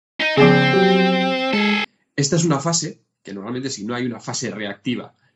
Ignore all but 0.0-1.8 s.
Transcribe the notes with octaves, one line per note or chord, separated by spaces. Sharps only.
D#4
C#3 F3 B3 C4 G#4
F#3 G4
G#3 G#4 A4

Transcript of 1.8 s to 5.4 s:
Esta es una fase que normalmente si no hay una fase reactiva